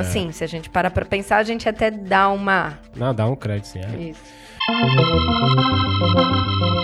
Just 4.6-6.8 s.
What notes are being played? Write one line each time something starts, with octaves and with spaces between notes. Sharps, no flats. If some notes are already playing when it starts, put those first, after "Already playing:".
Already playing: A5 C6
A#3
C3
E3 C6 E6
E2
A#3
C3
C4 C6 E6
G2
G2
F3
C4 C6 E6
G2
G2
F3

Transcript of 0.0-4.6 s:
Assim, se a gente parar pra pensar, a gente até dá uma. Não, dá um crédito, sim. É. Isso.